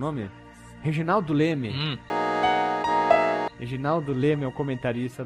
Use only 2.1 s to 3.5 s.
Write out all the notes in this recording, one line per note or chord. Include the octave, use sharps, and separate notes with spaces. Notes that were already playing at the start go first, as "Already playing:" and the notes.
Already playing: B2 F#3 A#3 D#4 G#4
F#5
B2 F#3 A#3 D#4 G#4 A#5
E5